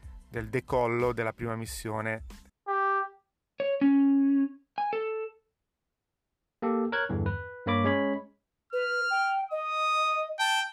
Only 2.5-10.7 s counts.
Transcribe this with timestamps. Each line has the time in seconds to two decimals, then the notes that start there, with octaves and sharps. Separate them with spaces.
2.67 G4
3.60 C#5
3.81 C#4
4.78 G#5
4.93 A4
6.62 A#3 G4 A4
6.92 A#4 C#5 F#6 G#6
7.09 E2 G2 D3 E3
7.26 B4
7.66 G2 A#3 C#5 B5 D6
7.84 G#3 C#4 C#5 B5
8.73 B4 F6
9.10 G5
9.51 D#5 D#6
10.39 G5 A5